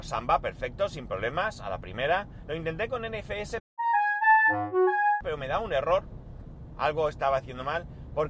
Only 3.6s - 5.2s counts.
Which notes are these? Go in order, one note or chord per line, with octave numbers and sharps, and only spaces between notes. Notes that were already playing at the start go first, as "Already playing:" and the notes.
A#5
G#5
A5
G#2
F#4
G#5